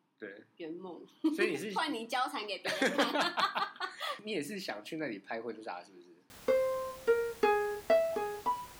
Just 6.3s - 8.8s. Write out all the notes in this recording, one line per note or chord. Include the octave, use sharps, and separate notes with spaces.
C5
A#4
G#4
E5
G#4
B5